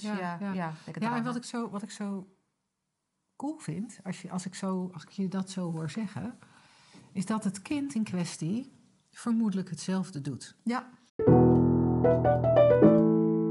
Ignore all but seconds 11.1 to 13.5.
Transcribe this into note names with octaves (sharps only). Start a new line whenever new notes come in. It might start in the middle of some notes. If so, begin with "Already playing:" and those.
A4
E1 E2 B2 F#4 B4
B4 E5
D5 F#5
E5
D5
B4
E3 A3 A4 D5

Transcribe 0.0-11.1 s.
Ja, ja, ja. ja, en wat ik, zo, wat ik zo cool vind, als, je, als, ik zo, als ik je dat zo hoor zeggen, is dat het kind in kwestie vermoedelijk hetzelfde doet. Ja.